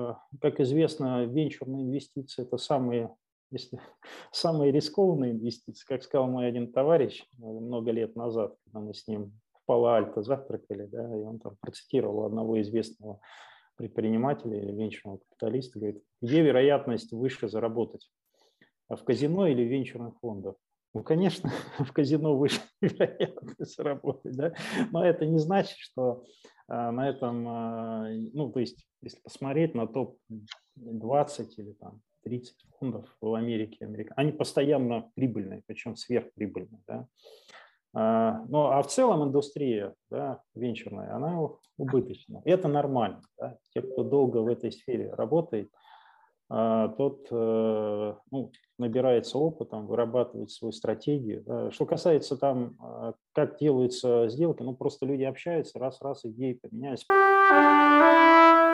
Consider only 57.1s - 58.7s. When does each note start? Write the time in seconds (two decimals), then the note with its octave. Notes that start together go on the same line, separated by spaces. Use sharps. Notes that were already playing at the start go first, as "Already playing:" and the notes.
Already playing: G4
57.52 D4
58.01 E4